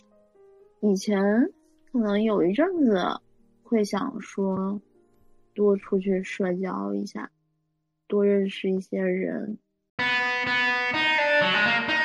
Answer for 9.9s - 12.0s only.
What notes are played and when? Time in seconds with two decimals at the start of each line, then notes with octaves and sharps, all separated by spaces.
9.99 B3
10.47 B3
10.94 D#4
11.18 D4
11.42 F#3
11.54 G#3
11.66 A#3
11.89 D#4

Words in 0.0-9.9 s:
以前可能有一阵子会想说，多出去社交一下，多认识一些人，